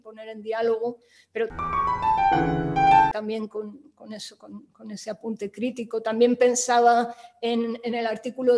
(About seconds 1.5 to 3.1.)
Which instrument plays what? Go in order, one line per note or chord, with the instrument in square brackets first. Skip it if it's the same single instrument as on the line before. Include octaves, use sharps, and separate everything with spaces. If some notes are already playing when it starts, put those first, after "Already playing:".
Already playing: [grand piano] E2
D6
C#6
B5
A5
G5
D2 C#3 E3 F#5
G5
G5
A5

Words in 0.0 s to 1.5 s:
poner en diálogo, pero